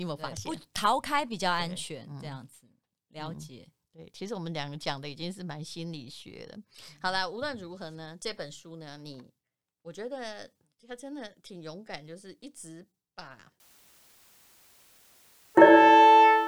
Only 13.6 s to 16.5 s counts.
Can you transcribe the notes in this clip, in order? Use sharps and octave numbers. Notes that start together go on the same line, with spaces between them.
E4 A4 D5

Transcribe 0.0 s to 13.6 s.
你有没有发现？不逃开比较安全，这样子了解。对，其实我们两个讲的已经是蛮心理学了。好了，无论如何呢，这本书呢，你。我觉得他真的挺勇敢，就是一直把，